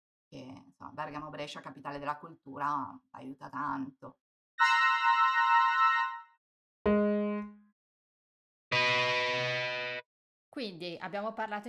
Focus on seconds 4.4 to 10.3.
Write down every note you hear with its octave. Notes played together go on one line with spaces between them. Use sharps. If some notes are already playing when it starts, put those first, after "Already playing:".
A#5 C6 E6 F#6 A#6
G#3
B4 D#5